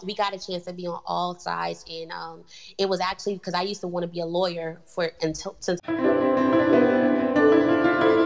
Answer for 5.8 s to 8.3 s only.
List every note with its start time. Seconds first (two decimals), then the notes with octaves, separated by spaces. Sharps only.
5.88 E4
5.99 C4
6.04 D4 G4 B4 E5
6.21 C4
6.37 C4 D4
6.53 E4
6.59 D4
6.70 B3 G4 B4 E5
6.81 C4
7.03 D4
7.20 C4
7.35 D4 C5
7.39 A4
7.52 E4
7.68 D4 F4
7.84 F4
8.01 E4 A4 C5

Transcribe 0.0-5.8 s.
We got a chance to be on all sides, and um, it was actually because I used to want to be a lawyer for until since